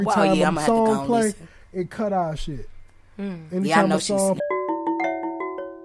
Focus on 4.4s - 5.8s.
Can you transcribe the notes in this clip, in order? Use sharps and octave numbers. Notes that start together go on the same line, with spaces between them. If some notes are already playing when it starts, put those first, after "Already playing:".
Already playing: D5
F#4
E4
E4
F#5
C#5 E5
E4
F#4
C#5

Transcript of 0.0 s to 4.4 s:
every time yeah, a I'ma have to go song play, it cut our shit. Mm. Anytime Yeah, I know a she song,